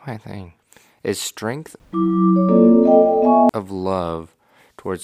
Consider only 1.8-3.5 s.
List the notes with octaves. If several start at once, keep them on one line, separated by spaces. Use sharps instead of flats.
F#3 E4 D6
C#5
A#3 C4 F4 A4 D5
A4 D#5 G5
B3 E5 G#5 C#6